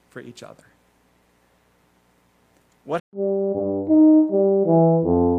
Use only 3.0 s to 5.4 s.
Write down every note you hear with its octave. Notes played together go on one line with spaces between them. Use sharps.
G3
G2
D#4
G3
E3
F2